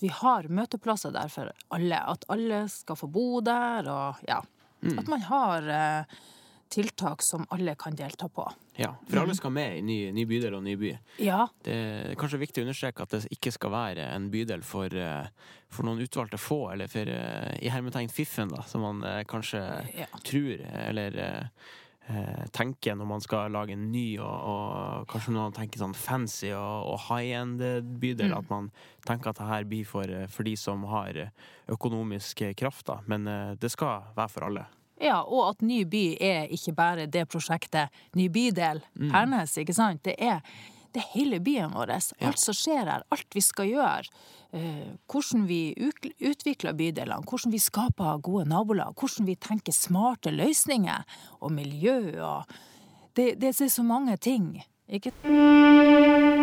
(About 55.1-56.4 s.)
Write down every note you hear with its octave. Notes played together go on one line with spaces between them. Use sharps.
D4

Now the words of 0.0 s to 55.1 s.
vi har møteplasser der for alle. At alle skal få bo der, og ja. At man har eh, tiltak som alle kan delta på. Ja, for alle skal med i ny, ny bydel og ny by. Ja, Det er kanskje viktig å understreke at det ikke skal være en bydel for, eh, for noen utvalgte få, eller for i hermetegn fiffen, da, som man kanskje Ja. tror, eller tenker når man skal lage en ny, og, og kanskje noen tenker sånn fancy og, og high-end-bydel, at man tenker at det her blir for, eh, for de som har eh, økonomisk eh, kraft, da. Men eh, det skal være for alle. Ja, og at Ny by er ikke bare det prosjektet Ny bydel Hernes, ikke sant? Det er, det er hele byen vår. Alt som skjer her, alt vi skal gjøre. eh, hvordan vi utvikler bydelene, hvordan vi skaper gode nabolag, hvordan vi tenker smarte løsninger, og miljø og Det, det er så mange ting. Ikke